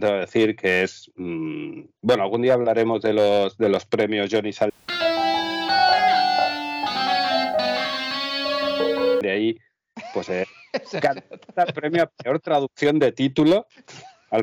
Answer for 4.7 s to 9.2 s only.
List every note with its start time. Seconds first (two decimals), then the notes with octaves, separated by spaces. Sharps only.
4.90 F4
5.00 E4 E5
5.17 G5
5.34 G#5
5.69 F#4 G5
5.78 F#5
5.89 G#4 F5
5.98 F#5
6.15 D4
6.38 F5
6.83 B3 G#5
6.95 C4 G5
7.07 C#4 F#5
7.24 C4
7.30 E5
7.54 D#5
7.59 B3
7.76 C4
7.84 C#4
7.93 C4
8.11 C#4
8.45 D5
8.62 D5
8.80 A#4
8.97 B4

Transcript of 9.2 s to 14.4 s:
de ahí, pues eh, el premio a peor traducción de título al